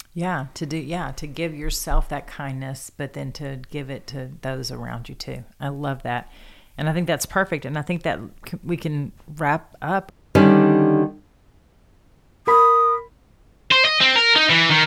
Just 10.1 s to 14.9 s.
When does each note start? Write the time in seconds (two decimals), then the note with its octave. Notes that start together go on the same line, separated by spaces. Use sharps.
10.35 D3 D#3 G3 C#4
12.47 A#4 B5 D#6
13.72 C5
13.85 D#5
14.01 C4
14.16 A#4
14.36 D#4
14.50 E3
14.71 D#3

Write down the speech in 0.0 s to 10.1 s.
Yeah, to do yeah, to give yourself that kindness, but then to give it to those around you too. I love that. And I think that's perfect. And I think that we can wrap up.